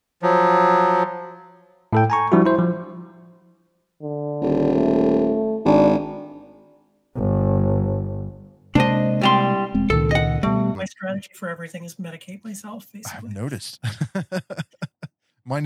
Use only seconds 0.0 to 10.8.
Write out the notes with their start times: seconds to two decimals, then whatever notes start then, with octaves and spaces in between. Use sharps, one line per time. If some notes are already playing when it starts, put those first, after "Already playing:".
0.22 F3 F#3
1.93 A2 A4 G5
2.10 G#5 A#5 C#6
2.32 F3 G3 D4 E4 F#4
2.46 E4 C5
2.59 F3
4.03 D3
4.41 D#1
4.74 A3
5.65 G#1 D4
7.17 G1
8.75 C3 G#3 A#3 D4 C5 D#5
9.21 C2 G3 C6
9.74 E1 G#3 C4
9.90 C#2 A#2 D#3 A4
10.11 D#5 F#5
10.43 B2 G3 A3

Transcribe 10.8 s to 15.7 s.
it. My strategy for everything is medicate myself, basically. I've noticed. Mine